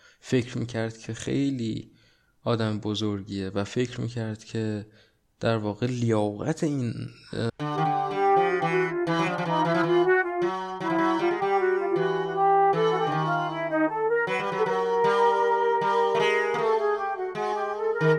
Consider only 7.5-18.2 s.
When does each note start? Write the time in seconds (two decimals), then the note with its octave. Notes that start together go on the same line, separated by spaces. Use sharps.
7.59 D3
7.72 G4
7.78 D#3
7.85 D3
8.11 G3 G4
8.36 F3
8.49 F#4
8.58 E3 G4
8.68 F#4
8.88 F4
9.06 E3 E4
9.19 F#3
9.26 F3 D4
9.38 F3
9.46 E3 D#4
9.57 F4
9.64 E3 E4
9.74 F3
9.83 E3 F4
10.03 F#4
10.23 F4
10.42 F#3
10.80 F#3 E4
10.90 F3
10.98 F#3
11.19 G3 F4
11.31 G#3
11.38 G3 G4
11.58 F#4
11.77 F4
11.88 F4
11.96 E3 F#4
12.25 F#4
12.35 G4
12.73 E3 A4
12.88 F#4
12.99 G4
13.07 D3
13.12 D#3
13.25 F4
13.50 E4
13.69 D#4
13.88 A4
14.07 A#4
14.27 F#3 B4
14.39 G3
14.52 F#3
14.57 A4
14.65 F#3 A#4
15.04 G3
15.81 G3
16.15 A3
16.20 G#3
16.54 A#3
16.58 A3 A4
16.78 G#4
16.97 G4
17.16 F#4
17.35 G#3 F#4
17.54 G4
17.74 A4
17.93 A#4
18.01 D#3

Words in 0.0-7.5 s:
فکر می‌کرد که خیلی آدم بزرگیه و فکر می‌کرد که در واقع لیاقت این